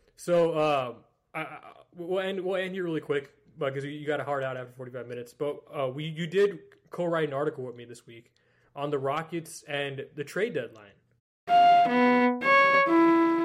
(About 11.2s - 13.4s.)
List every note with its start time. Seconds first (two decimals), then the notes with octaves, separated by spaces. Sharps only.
11.49 F5
11.88 B3
12.43 C#5
12.89 E4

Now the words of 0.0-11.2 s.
so um, I, I, we'll end we'll end here really quick because you, you got a hard out after 45 minutes. But uh, we you did co-write an article with me this week on the Rockets and the trade deadline.